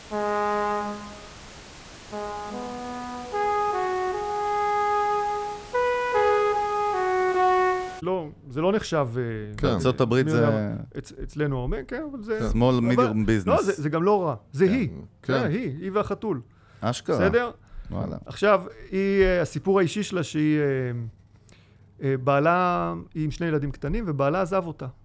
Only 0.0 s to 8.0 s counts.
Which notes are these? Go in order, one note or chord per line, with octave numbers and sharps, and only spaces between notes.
G#3
G#3
B3
G#4
F#4
G#4
B4
G#4
G#4
F#4
F#4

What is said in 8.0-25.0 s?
לא- זה לא נחשב... אה, כן. בארצות הברית זה אצ- אצלנו הרבה, כן, אבל זה... small אבל- medium business. לא, זה, זה גם לא רע, זה היא. כן. זה היא, היא והחתול. אשכרה. בסדר? וואלה. עכשיו, היא, אה, הסיפור האישי שלה שהיא... אה, בעלה, היא עם שני ילדים קטנים, ובעלה עזב אותה.